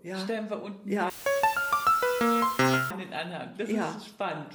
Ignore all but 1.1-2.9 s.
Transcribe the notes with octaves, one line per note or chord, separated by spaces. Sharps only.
C#5
A5
F6
D6
E6
B4
A#3
C6
C3
F6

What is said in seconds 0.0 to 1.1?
Ja. Stellen wir unten Ja.